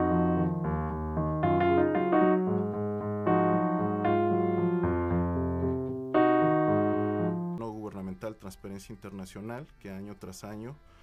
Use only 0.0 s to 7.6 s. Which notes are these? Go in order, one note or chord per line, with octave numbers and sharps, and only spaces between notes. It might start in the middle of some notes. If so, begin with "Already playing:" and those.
Already playing: F2 D#4 F#4
F3
D#3
D#2
D#2
D#3
F#2 F4
F4
C#3
D#4
F#3 F4
D#4 F#4
F#3
G#2
G#2
G#2
F3 D#4 F#4
F#3
G#2
G#2 F4
F#3
F3
F2
F2
C3
C3
C3
C3 D#4 F#4
D#3
G#2
G#2
F3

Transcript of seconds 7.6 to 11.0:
no gubernamental Transparencia Internacional, que año tras año